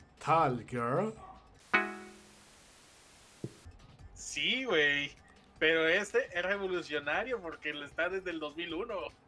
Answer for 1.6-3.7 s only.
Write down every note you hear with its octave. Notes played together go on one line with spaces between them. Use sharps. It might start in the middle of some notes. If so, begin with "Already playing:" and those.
G#3 E4 F#4 G#5